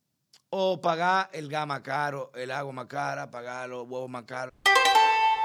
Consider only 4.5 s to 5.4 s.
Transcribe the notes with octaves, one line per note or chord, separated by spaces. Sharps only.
G4
C5
G5
A4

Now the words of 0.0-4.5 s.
¿O pagar el gas más caro, el agua más cara, pagar los huevos más caros,